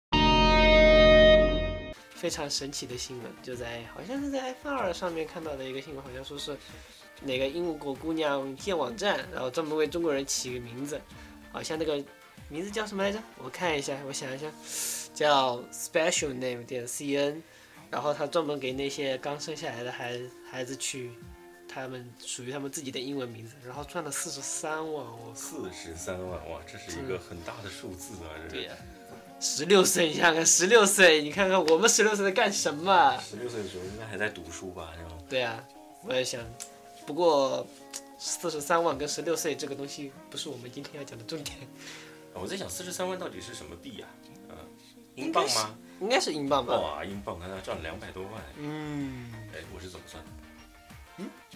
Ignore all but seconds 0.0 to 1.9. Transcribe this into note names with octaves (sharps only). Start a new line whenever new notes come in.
F1 D2 D#5 A#5